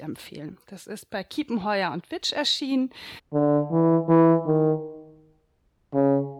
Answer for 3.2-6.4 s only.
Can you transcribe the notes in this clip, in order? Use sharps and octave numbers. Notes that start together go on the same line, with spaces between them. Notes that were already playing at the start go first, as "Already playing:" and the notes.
D3
E3
E3
D#3
C#3